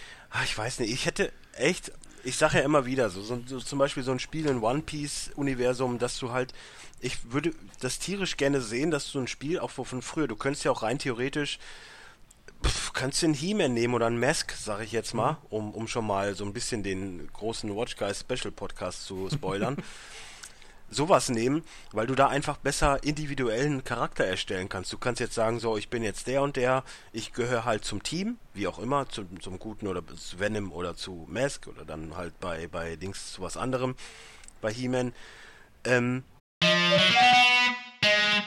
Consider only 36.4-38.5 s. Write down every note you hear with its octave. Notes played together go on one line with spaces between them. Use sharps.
F3 D#5
D5
F#3 D#5
A#3
F#5
B3
B3
G#3 D#5